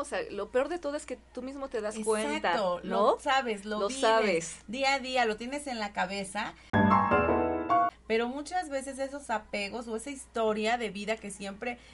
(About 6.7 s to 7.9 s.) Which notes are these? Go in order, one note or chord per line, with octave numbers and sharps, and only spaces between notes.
A1 G2 A5 G#6
G5 G#5 A#5 C6 C#6 E6
E2 G#4 D5 C6 F6 E7
B3 D#4 E4 A4
F5 C#6 F#6